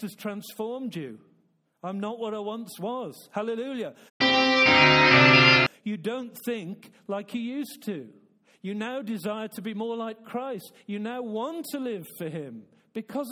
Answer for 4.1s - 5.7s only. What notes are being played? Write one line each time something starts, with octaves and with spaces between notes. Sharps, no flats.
C4 G4
D2 D#4
C4
C3 D4
F4